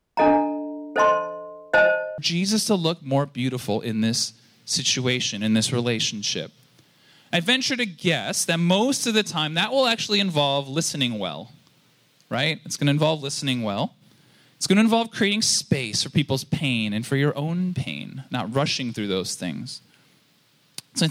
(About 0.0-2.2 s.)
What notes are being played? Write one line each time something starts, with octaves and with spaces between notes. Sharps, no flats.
D4 A4 D#5 A#5
A4 C5 D#5 A5 C6
C5 D#5 A5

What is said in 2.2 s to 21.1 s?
Jesus to look more beautiful in this situation, in this relationship? I venture to guess that most of the time that will actually involve listening well, right? It's going to involve listening well. It's going to involve creating space for people's pain and for your own pain, not rushing through those things. It's going